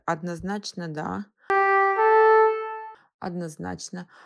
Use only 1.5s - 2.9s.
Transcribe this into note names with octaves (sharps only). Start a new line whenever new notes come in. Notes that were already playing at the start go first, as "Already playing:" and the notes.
Already playing: G4
A4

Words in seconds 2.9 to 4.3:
однозначно.